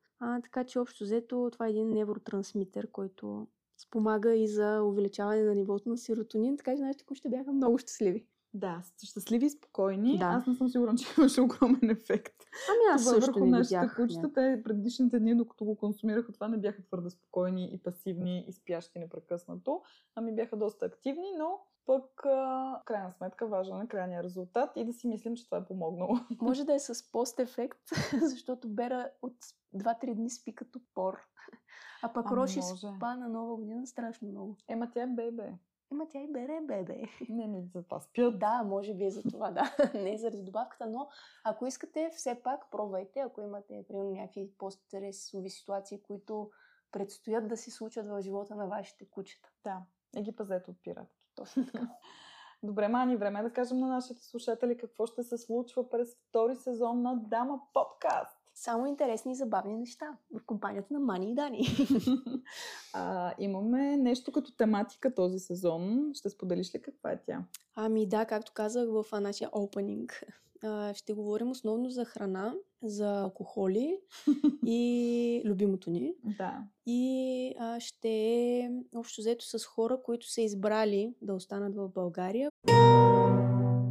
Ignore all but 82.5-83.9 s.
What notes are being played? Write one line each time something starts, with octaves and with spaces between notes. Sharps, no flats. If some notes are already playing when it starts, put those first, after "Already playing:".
B2 G3 B3 A#4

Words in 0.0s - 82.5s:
А, така че общо взето това е един невротрансмитер, който спомага и за увеличаване на нивото на серотонин, така че нашите кучета бяха много щастливи. Да, щастливи и спокойни. Да. Аз не съм сигурна, че имаше огромен ефект. Ами аз това също върху не нашите видях. кучета, те предишните дни, докато го консумираха, това не бяха твърде спокойни и пасивни и спящи непрекъснато, ами бяха доста активни, но пък а, в крайна сметка важен е крайния резултат и да си мислим, че това е помогнало. Може да е с пост-ефект, защото Бера от 2-3 дни спи като пор. А пък Ами Роши може. спа на нова година страшно много. Ема тя е бебе. Ема тя и бере бебе. Не, не, за това спят. Да, може би е за това, да. Не е заради добавката, но ако искате, все пак пробвайте, ако имате, примерно, някакви по-стресови ситуации, които предстоят да се случат в живота на вашите кучета. Да. И ги пазете от пиратки. Точно така. Добре, Мани, време е да кажем на нашите слушатели какво ще се случва през втори сезон на Дама подкаст. Само интересни и забавни неща в компанията на Мани и Дани. А, имаме нещо като тематика този сезон. Ще споделиш ли каква е тя? Ами да, както казах в нашия опенинг, а, ще говорим основно за храна, за алкохоли и любимото ни. Да. И а, ще е общо взето с хора, които са избрали да останат в България,